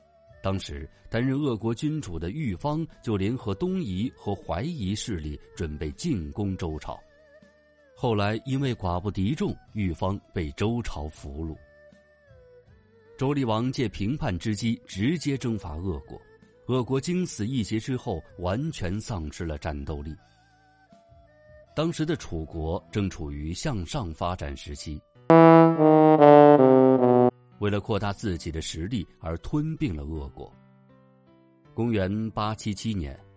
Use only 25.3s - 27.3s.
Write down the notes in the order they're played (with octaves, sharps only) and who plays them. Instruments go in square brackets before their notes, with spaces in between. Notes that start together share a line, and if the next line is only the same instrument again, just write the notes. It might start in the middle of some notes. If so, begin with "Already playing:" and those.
Already playing: [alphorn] E3
D#3
D3
C3
B2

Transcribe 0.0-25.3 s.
当时担任鄂国君主的玉方就联合东夷和淮夷势力，准备进攻周朝。后来因为寡不敌众，玉方被周朝俘虏。周厉王借平叛之机直接征伐鄂国，鄂国经此一劫之后，完全丧失了战斗力。当时的楚国正处于向上发展时期，